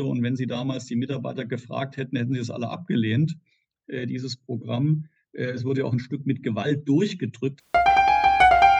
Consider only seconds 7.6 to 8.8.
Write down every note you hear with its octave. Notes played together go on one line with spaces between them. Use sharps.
F5
G5
G5
G#5
G5
F#5
F5
G5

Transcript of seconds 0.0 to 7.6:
Und wenn Sie damals die Mitarbeiter gefragt hätten, hätten sie es alle abgelehnt, äh, dieses Programm. Äh, es wurde ja auch ein Stück mit Gewalt durchgedrückt.